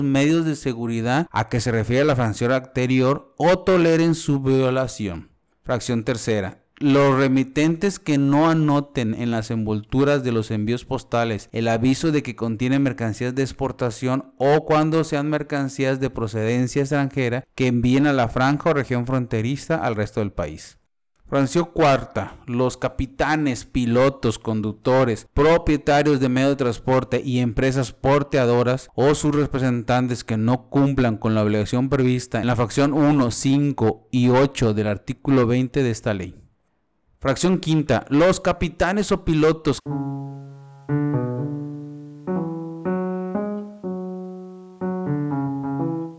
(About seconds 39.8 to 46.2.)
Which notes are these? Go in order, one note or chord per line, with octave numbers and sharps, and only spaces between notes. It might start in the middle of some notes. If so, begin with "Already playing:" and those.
D3
C#3
D3
B2
D3
F#3
E3
F#3
G#3
F#3
F#3
D3
C#3
C#3
C#3
E3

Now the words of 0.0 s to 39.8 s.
medios de seguridad a que se refiere la fracción anterior o toleren su violación. Fracción tercera, los remitentes que no anoten en las envolturas de los envíos postales el aviso de que contiene mercancías de exportación o cuando sean mercancías de procedencia extranjera que envíen a la franja o región fronteriza al resto del país. Fracción cuarta, los capitanes, pilotos, conductores, propietarios de medio de transporte y empresas porteadoras o sus representantes que no cumplan con la obligación prevista en la fracción 1, 5 y 8 del artículo 20 de esta ley. Fracción quinta, los capitanes o pilotos